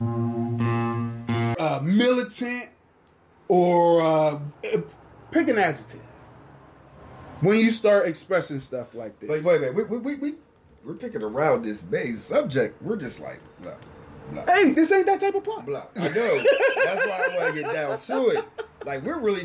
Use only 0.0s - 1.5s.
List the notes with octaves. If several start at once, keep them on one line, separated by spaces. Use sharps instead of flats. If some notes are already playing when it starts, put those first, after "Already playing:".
Already playing: A#2
A#2
A#2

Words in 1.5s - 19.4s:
a militant, or uh, pick an adjective. When you start expressing stuff like this, Wait, wait, wait. We, we, we, we, we're picking around this main subject. We're just like, blah, blah, hey, this ain't that type of part. blah. I know. That's why I want to get down to it. Like, we're really